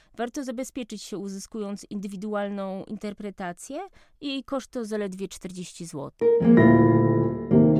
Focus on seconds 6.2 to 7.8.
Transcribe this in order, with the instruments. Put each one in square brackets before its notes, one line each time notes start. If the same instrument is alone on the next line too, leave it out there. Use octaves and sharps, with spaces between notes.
[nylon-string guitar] A#4
[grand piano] F2 [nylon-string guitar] D#3 G#3 A#3
[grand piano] D#1 E4 A#6 [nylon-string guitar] D2 F4
[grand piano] D#2 C3 D#3 [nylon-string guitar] A#3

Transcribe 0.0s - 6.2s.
warto zabezpieczyć się uzyskując indywidualną interpretację i koszt to zaledwie 40 zł.